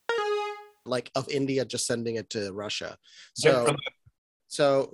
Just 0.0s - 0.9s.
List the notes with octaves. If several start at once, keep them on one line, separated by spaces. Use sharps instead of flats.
A#4
G#4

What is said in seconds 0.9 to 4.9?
like of India just sending it to Russia. So them. so